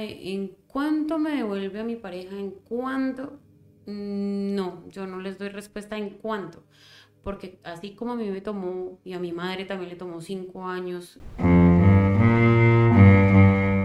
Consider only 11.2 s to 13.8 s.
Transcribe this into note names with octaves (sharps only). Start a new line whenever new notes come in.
F2
G2
A#2
G2
G2